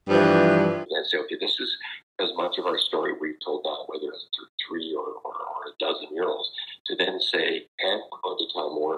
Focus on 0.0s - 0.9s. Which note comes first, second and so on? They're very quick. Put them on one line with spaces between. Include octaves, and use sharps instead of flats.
G2 F3 E3